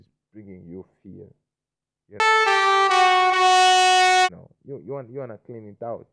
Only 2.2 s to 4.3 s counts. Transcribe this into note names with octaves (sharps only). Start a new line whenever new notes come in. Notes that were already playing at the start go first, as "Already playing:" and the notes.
Already playing: A4
G4
F#4
F#4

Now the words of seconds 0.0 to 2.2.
is bringing you fear. You